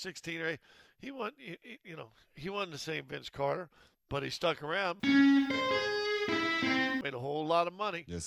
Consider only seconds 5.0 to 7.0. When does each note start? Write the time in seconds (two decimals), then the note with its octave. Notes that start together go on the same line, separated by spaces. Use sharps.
5.04 C#4
5.51 C5
5.71 G#4
6.29 E4
6.62 C4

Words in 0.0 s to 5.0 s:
16 or 8. He wasn't, you know, he wasn't the same Vince Carter, but he stuck around,